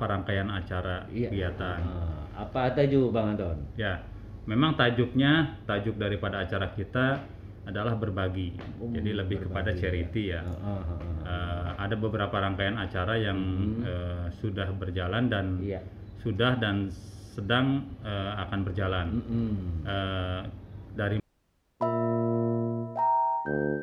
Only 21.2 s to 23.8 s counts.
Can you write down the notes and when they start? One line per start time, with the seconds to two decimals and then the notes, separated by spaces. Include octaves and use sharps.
21.81 A#2 E5 B5
22.96 E5 G5 A#5
23.46 D2 G6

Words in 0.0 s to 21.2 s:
rangkaian acara Iya. kegiatan. Ah, apa tajuk Bang Anton? Ya, memang tajuknya tajuk daripada acara kita adalah berbagi. Oh, Jadi lebih kepada berbagi, charity ya. Ah, ah, ah, ah. Eh, ada beberapa rangkaian acara yang eh, sudah berjalan dan Hmm. Iya. sudah dan sedang eh, akan berjalan. Mm-mm. Eh, dari